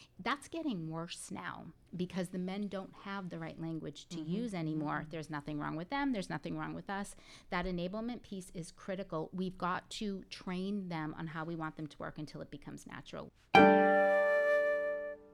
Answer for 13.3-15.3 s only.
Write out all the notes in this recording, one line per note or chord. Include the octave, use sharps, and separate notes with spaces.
G3 A3 D4 D5 G5